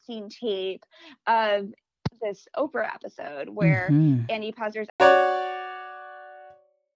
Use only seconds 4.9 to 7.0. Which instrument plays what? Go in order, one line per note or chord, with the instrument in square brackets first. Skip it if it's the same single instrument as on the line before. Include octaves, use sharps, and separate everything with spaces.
[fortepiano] F#4 C#5 D5 F#5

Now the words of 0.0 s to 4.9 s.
seen tape of this Oprah episode where mm-hmm. Andy Puzder's